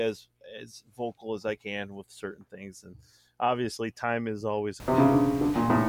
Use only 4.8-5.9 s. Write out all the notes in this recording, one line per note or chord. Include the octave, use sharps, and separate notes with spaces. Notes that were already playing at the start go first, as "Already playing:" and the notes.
C3
C#3
D3
D3
A#2
A2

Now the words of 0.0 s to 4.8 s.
as as vocal as I can with certain things, and obviously, time is always